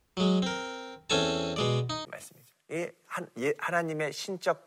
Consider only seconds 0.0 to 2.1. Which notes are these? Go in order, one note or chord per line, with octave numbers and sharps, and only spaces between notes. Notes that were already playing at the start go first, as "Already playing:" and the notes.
F#3 G#3
C4 A#4
E2 C4 C#4 A4 G#5 A5
B2 G#3 D5
D#4